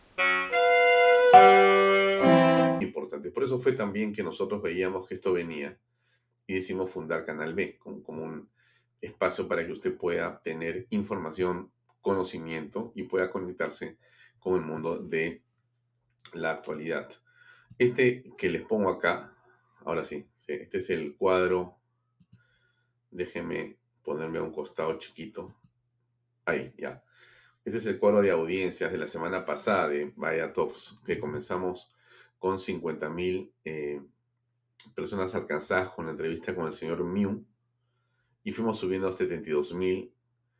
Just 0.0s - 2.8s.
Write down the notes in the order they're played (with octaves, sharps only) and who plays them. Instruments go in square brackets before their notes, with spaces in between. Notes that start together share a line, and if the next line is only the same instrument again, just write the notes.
[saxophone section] F#3 C#4 F#4
[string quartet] B4 [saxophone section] F5
[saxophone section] G3 [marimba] F#5
[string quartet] E3 C4 E4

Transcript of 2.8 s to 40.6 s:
importante. Por eso fue también que nosotros veíamos que esto venía y decidimos fundar Canal B como, como un espacio para que usted pueda tener información, conocimiento y pueda conectarse con el mundo de la actualidad. Este que les pongo acá, ahora sí, este es el cuadro. Déjenme ponerme a un costado chiquito. Ahí, ya. Este es el cuadro de audiencias de la semana pasada de Vaya Talks, que comenzamos con 50.000 eh, personas alcanzadas con la entrevista con el señor Mew y fuimos subiendo a 72 mil